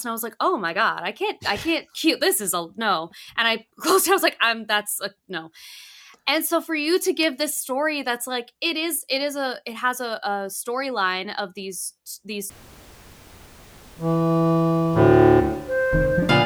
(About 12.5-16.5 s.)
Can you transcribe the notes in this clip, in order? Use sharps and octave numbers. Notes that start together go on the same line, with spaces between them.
E3
D2 A2
C5
F1 D#3
F3 D4
A#2 C#3 A#3 B3 F4 F5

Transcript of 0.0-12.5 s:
and I was like, oh my god, I can't, I can't cute. This is a no, and I closed. it, I was like, I'm that's a no. And so for you to give this story that's like it is, it is a, it has a, a storyline of these these